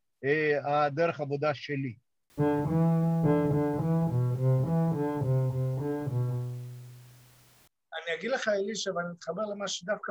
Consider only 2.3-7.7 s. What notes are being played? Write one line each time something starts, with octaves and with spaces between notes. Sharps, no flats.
D3
E3
D3
D3
E3
B2
C3
E3
D3
C3
C3
D3
B2